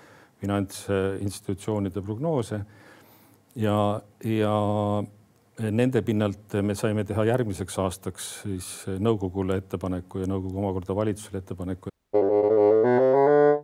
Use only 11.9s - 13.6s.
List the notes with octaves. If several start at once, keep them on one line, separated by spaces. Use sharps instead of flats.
G#2
G2
G#2
G#2
A2
G#2
A2
B2
C3
C#3
D3